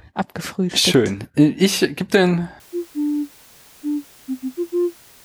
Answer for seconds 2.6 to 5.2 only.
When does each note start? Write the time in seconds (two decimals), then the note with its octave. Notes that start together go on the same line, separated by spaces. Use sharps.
2.73 F4
2.95 D4
3.84 D4
4.28 C4
4.42 C4
4.57 F4
4.72 F4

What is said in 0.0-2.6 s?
abgefrühstückt. Schön. Ich gebe den